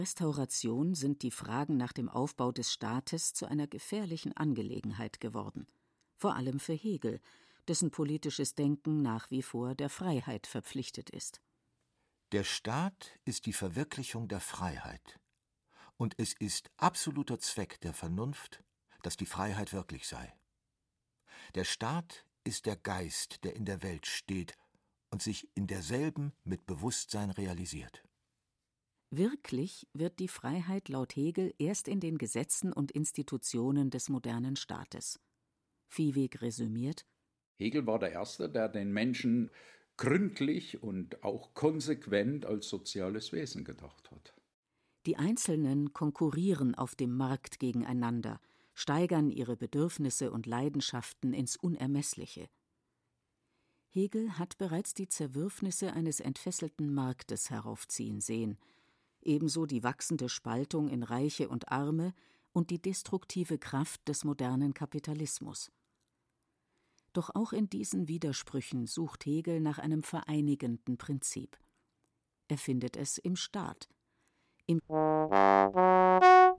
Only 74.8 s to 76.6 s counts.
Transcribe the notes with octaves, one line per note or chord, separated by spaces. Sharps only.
D#3
G2
F#3
F#4